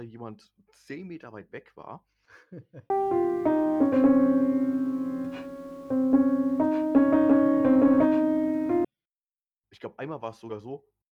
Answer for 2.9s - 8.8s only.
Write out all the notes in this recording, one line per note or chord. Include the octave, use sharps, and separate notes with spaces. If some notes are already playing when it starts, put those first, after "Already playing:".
Already playing: G4
F4
D#4
C#4
C4
C#4
C4
C#4
D#4
C#4
D#4
C#4
C4
C#4
D#4
F4